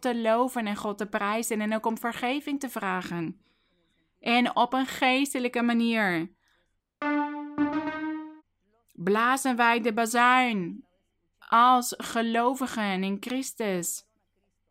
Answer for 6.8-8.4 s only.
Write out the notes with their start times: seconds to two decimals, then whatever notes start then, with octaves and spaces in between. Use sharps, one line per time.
7.02 D4
7.58 D4
7.73 D#4
7.87 D#4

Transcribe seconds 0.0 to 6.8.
te loven en God te prijzen en ook om vergeving te vragen. En op een geestelijke manier